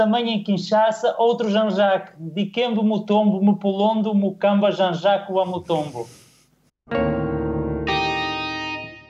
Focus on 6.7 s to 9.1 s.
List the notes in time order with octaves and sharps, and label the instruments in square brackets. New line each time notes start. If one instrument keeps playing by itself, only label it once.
[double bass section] D2 D#3 [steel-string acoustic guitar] A2 C4 [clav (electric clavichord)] A#3 C#5
[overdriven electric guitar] D#4 [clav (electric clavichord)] G4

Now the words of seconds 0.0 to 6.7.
também em Kinshasa outro Jean-Jacques, Dikembe Mutombo Mupulondo Mukamba Jean-Jacques Wamutombo.